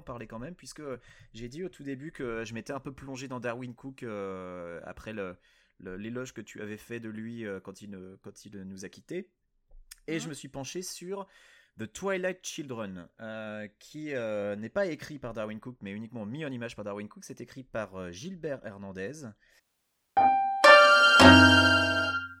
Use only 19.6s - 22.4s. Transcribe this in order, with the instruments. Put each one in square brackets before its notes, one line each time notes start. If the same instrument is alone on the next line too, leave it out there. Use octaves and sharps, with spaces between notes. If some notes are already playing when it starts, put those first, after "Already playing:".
[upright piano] G5
[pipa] D5 [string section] F6 G6
[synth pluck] F#2 C4 [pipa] E3 D#4